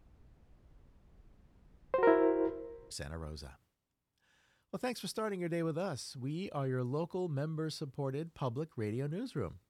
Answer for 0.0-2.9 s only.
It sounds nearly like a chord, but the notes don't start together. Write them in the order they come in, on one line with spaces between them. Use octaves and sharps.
C5 F#4 A#4 E4